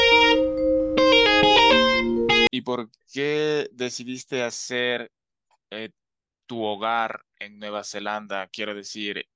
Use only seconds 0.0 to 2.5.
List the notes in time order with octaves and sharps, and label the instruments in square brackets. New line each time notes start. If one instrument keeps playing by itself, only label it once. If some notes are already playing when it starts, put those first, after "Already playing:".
Already playing: [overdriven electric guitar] A#4 [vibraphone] C5
[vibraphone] D#4
C5
C5
D#4
[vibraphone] D#4 [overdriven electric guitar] C5
[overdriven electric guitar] A#4
[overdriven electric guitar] G#4 [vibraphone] D#5
[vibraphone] G4 [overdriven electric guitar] G#4
[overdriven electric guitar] A#4
[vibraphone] A#3 [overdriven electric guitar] C5
[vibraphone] F4
A#4
[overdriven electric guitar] G#4